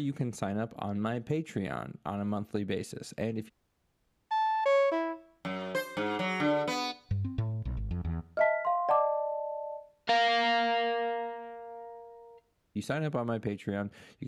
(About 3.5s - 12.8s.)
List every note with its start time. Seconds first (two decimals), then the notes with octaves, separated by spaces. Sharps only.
4.31 A5
4.65 C#5
4.92 E4
5.45 F#2
5.75 C5
5.97 G#2
6.19 F#3
6.40 D3
6.68 B3
7.11 G2
7.25 C4
7.38 A2
7.65 B1
7.77 G#1
7.91 F2
8.05 E2
8.37 D#5 E5 A5 F6 B6
8.65 F5 C6
8.89 D5 D#5 F#5 A5 D6
10.09 A#4 F5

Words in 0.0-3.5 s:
you can sign up on my Patreon on a monthly basis. And if